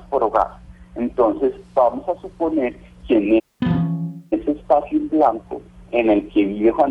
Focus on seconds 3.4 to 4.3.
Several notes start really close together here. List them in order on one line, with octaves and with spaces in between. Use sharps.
B3 F3 E3 C#4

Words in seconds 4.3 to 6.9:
ese espacio en blanco en el que vive Juan